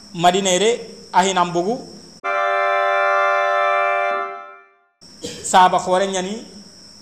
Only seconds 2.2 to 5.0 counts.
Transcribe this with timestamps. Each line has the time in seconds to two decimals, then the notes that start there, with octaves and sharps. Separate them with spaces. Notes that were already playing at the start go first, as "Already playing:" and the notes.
2.24 G4 D5 F5 C6 D6 E6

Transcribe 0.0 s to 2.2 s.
madina re ahinam bugu